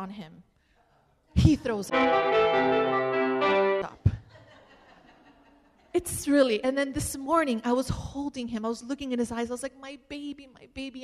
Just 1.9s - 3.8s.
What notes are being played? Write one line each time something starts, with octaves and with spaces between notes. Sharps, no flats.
E3 C4
G4
E3
A4
C3 G4
A4
C3
G4
C3 E4
G3 D4